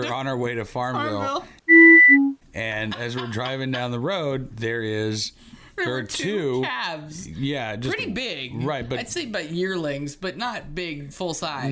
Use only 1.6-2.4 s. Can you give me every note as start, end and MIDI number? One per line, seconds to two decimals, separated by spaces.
1.69 1.94 64
1.69 2.14 95
2.09 2.27 61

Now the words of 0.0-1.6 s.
on our way to Farmville, Farmville.